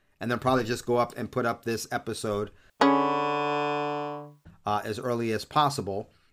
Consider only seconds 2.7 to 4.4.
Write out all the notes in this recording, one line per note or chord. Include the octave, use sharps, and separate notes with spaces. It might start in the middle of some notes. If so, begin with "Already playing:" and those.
D3 C#4 G#4 B5 C#6